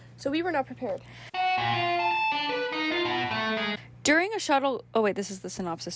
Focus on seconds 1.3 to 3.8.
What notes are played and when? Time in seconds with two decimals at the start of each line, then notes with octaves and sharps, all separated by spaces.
1.34 F#4
1.58 A#2
1.73 F4
1.99 A5
2.11 A5
2.32 D4
2.49 B4
2.72 D#4
2.92 F4
3.05 B2
3.31 A3
3.57 G#3